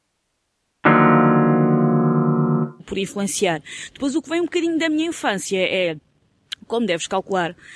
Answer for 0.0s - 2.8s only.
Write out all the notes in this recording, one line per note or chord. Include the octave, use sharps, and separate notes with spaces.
D3 D#3 F3 F#3 A#3